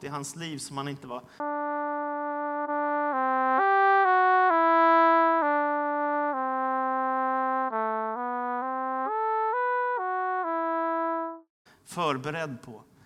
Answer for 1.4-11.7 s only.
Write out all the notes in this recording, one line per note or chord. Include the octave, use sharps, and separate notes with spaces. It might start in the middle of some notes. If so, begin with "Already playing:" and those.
Already playing: D4
D4
C4
G4
F#4
E4
D4
C4
A3
B3
C4
A4
B4
F#4
E4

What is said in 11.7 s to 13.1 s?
förberedd på.